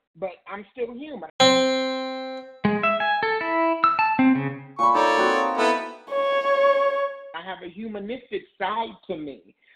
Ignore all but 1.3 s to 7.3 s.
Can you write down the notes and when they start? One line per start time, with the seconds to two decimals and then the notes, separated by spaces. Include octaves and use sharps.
1.40 C4
2.65 G#3
2.83 E5
3.00 G#5
3.23 A4
3.41 E4
3.84 E6
3.99 A5
4.19 C4
4.35 C#3
4.79 A#2 D5 B5 C#6
4.95 D#4 A4 C#5 D5
5.17 A#3 C4 F#4
5.58 B3 E4 A4 B5 D6
6.11 C#5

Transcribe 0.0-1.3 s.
but I'm still human.